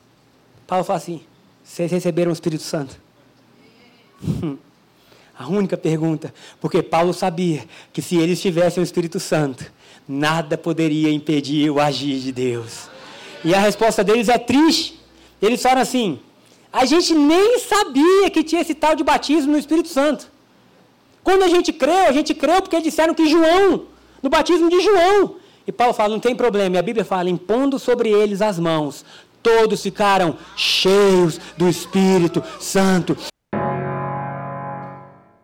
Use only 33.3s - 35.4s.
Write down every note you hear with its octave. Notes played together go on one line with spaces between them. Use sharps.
A#1 F#2 A2 C#3 E3 F#3